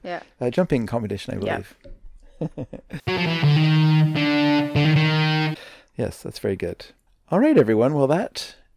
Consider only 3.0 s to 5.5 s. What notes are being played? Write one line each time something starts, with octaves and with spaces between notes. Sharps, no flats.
F#3
F3
E3
D3
D#3
D3
D3
D#3
D#3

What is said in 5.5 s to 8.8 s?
yes, that's very good. All right, everyone. Well, that